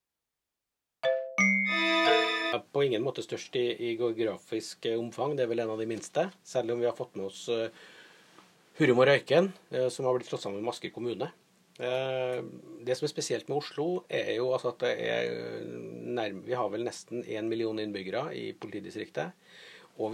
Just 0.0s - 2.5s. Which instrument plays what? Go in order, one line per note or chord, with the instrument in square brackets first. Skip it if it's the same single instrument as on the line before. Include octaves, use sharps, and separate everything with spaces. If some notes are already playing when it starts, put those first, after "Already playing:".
[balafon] C5 E5
[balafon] G3 [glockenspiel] C7 C#7
[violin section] E4 D#6 A6
[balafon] A4 A#4 F5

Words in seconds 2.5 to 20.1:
er på ingen måte størst i, i, geografisk omfang. Det er vel en av de minste. Selv om vi har fått med oss uh, Hurum og Røyken, som har blitt slått sammen med Masker kommune. Det som er spesielt med Oslo, er jo altså at det er nærme, Vi har vel nesten én million innbyggere i politidistriktet. Og